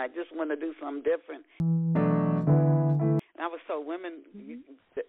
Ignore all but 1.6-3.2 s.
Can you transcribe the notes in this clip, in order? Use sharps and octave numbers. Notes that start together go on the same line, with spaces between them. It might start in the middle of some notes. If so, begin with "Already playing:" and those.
Already playing: E3
B2 F#3 A3 D4
D3 E3 B3 E4
E3 A3 E4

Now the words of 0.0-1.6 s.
I just wanted to do something different.